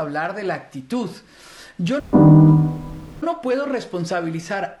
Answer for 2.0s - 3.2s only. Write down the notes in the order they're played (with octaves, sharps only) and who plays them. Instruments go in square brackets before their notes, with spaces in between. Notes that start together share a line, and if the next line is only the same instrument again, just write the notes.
[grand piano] D#3 G3 B3 D4